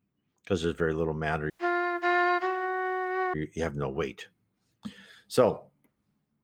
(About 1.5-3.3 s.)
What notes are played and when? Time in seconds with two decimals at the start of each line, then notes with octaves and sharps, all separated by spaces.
1.61 F4
2.02 F4
2.41 F#4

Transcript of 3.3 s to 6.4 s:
You, you have no weight. So